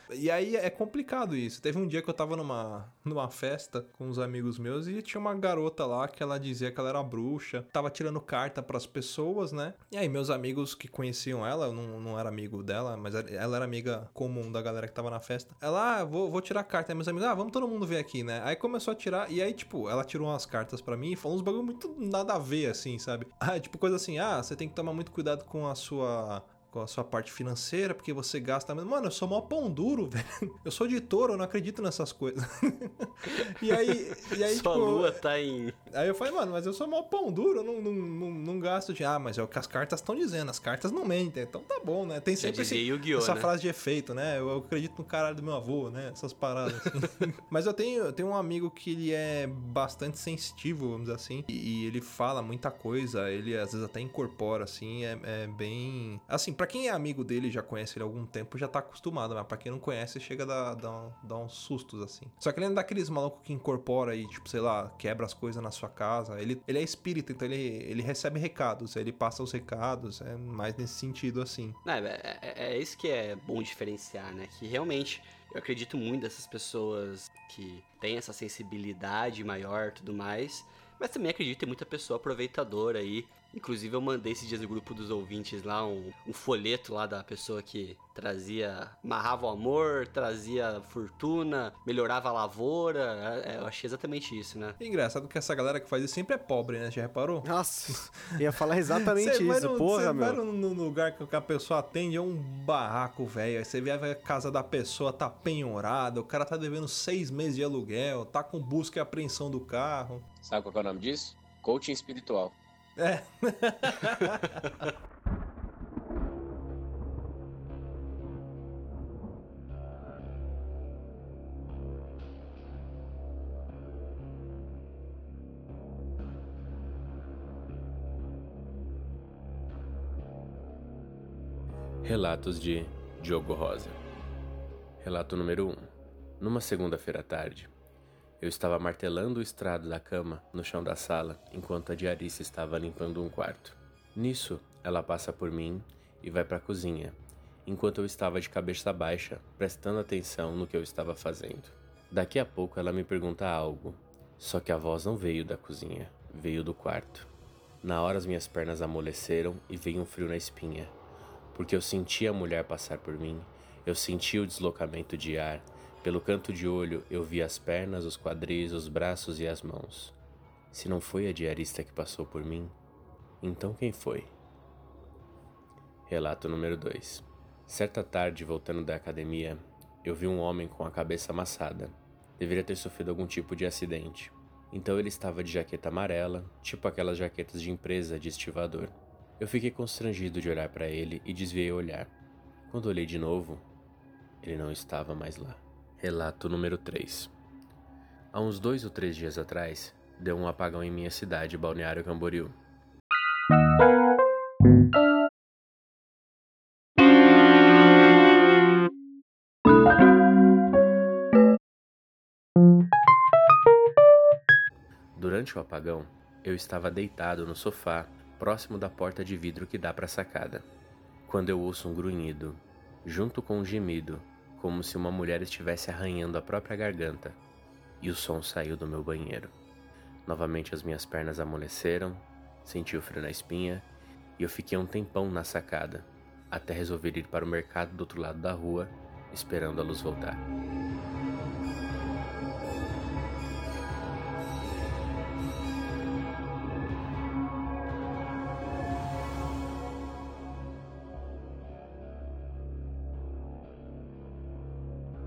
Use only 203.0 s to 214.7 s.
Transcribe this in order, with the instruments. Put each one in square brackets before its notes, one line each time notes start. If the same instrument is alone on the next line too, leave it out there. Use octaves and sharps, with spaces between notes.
[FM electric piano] D#6 F6 F#6 B6
D#2 D#5 F#5 E6
B3 A#4 B4 F5 F#5 G#5
C5
G#1 D2 B2
D4 E5 F6
[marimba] C#4 [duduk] D4 [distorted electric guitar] F4 C5 [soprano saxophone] F#4
[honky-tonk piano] C2 D3 A3 [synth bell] B5 D#6 F#6
[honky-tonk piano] F5 G6
[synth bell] G3 C4 F#4
[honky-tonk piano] C#5
[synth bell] A3 B4
[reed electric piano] F3
G#5
C6
E5
D#6
A#4
D5
G#6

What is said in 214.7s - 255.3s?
Durante o apagão, eu estava deitado no sofá, próximo da porta de vidro que dá para a sacada, quando eu ouço um grunhido, junto com um gemido, como se uma mulher estivesse arranhando a própria garganta, e o som saiu do meu banheiro. Novamente as minhas pernas amoleceram, senti o frio na espinha e eu fiquei um tempão na sacada, até resolver ir para o mercado do outro lado da rua, esperando a luz voltar.